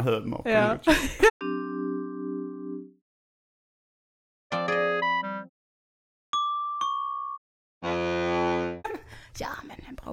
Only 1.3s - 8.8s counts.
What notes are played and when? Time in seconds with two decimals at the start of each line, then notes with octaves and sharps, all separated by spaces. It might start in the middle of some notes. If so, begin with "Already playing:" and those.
1.41 F#3 C4 D4 G4
4.52 F3 C4 D5 G5
4.68 G#4 D5 D#5
5.02 B5
5.23 G3
6.33 D6
6.81 C#6
7.83 F2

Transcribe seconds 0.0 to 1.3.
humor. Ja.